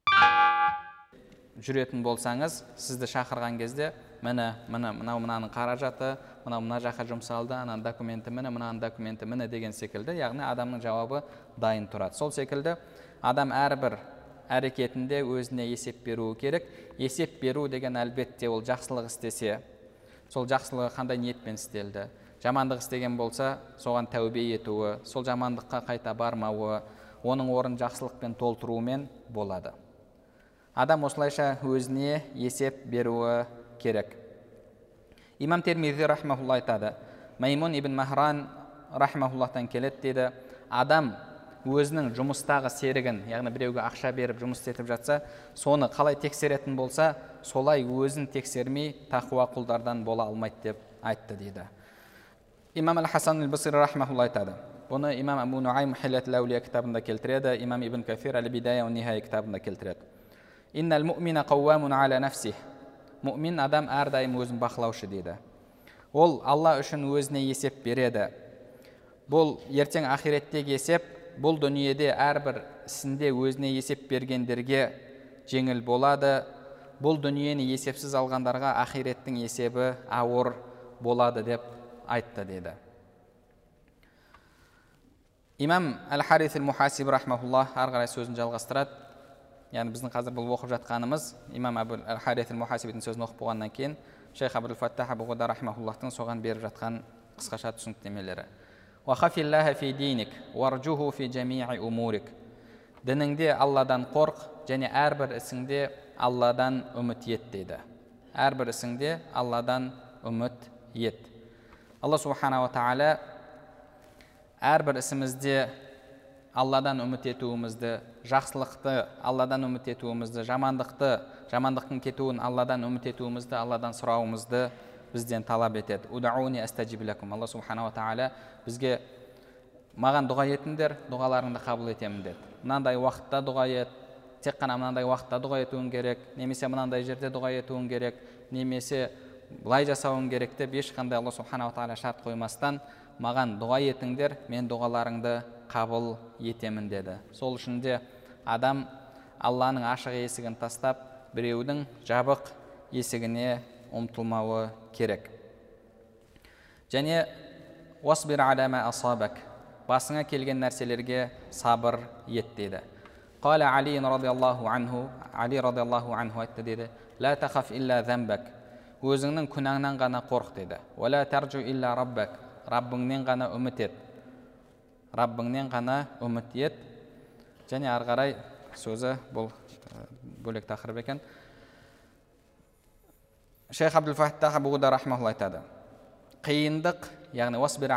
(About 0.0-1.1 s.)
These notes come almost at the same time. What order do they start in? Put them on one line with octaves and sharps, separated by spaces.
D6 G6 F6 G#5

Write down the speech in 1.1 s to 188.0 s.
жүретін болсаңыз сізді шақырған кезде міне міне мынау мынаның қаражаты мынау мына жаққа жұмсалды ананың документі міне мынаның документі міне деген секілді яғни адамның жауабы дайын тұрады. Сол секілді адам әрбір әрекетінде өзіне есеп беруі керек. Есеп беру деген әлбетте ол жақсылық істесе сол жақсылығы қандай ниетпен істелді? Жамандық істеген болса соған тәубе етуі сол жамандыққа қайта бармауы оның орнын жақсылықпен толтыруымен болады. Адам осылайша өзіне есеп беруі керек. Имам термизи рахмаулла айтады маймун ибн махран рахмауллахтан келеді дейді. Адам өзінің жұмыстағы серігін яғни біреуге ақша беріп жұмыс істетіп жатса соны қалай тексеретін болса солай өзін тексермей тақуа құлдардан бола алмайды деп айтты дейді. Имам әл хасан рахмаулла айтады бұны имам абу нуайм кітабында келтіреді имам ибн кафир әл бидая кітабында келтіреді иннал мүмин адам әрдайым өзін бақылаушы дейді ол алла үшін өзіне есеп береді бұл ертең ақиреттегі есеп бұл дүниеде әрбір ісінде өзіне есеп бергендерге жеңіл болады бұл дүниені есепсіз алғандарға ақиреттің есебі ауыр болады деп айтты деді имам әл харис мухасиб рахмаулла ары қарай сөзін жалғастырады яғни біздің қазір бұл оқып жатқанымыз имам әбу әл мухасибидің сөзін оқып болғаннан кейін шейх абдул фаттах абу ғуда соған беріп жатқан қысқаша түсініктемелері. Дініңде алладан қорқ және әрбір ісіңде алладан үміт ет дейді. Әрбір ісіңде алладан үміт ет. Алла субханала тағала әрбір ісімізде алладан үміт етуімізді жақсылықты алладан үміт етуімізді жамандықты жамандықтың кетуін алладан үміт етуімізді алладан сұрауымызды бізден талап етеді. Удауни алла субханала тағала бізге маған дұға етіңдер дұғаларыңды қабыл етемін деді. Мынандай уақытта дұға ет тек қана мынандай уақытта дұға етуің керек немесе мынандай жерде дұға етуің керек немесе былай жасауың керек деп ешқандай алла субханала тағала шарт қоймастан маған дұға етіңдер мен дұғаларыңды қабыл етемін деді. Сол үшін де адам алланың ашық есігін тастап біреудің жабық есігіне ұмтылмауы керек. Және асабак басыңа келген нәрселерге сабыр ет деді қала али радиаллаху анху али радиаллаху анху айтты деді ла тахаф илля өзіңнің күнәңнен ғана қорық деді илля раббыңнен ғана үміт ет раббыңнен ғана үміт ет. Және ары қарай сөзі бұл бөлек тақырып екен. Шейх абдулфаттах айтады. Қиындық яғни